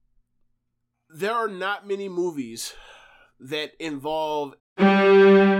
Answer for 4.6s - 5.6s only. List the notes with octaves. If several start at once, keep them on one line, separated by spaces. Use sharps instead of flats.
G3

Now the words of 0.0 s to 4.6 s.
There are not many movies that involve